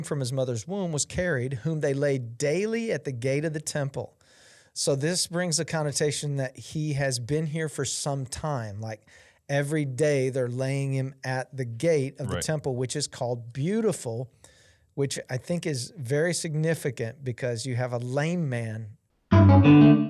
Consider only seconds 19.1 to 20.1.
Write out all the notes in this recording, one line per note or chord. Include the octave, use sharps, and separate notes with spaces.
G2 E4
C#4
D3 B3
A3